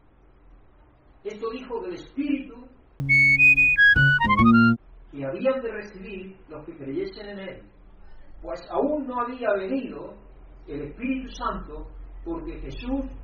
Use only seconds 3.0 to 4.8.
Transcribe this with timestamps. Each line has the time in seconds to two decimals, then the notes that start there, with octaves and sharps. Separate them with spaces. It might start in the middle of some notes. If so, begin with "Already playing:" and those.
Already playing: C#3
3.09 C#7
3.38 D#7
3.57 D#7
3.77 G#6
3.96 C#3 F#6
4.20 A#5
4.24 G#2 C6
4.37 A#2 C#6
4.45 D#6
4.53 F6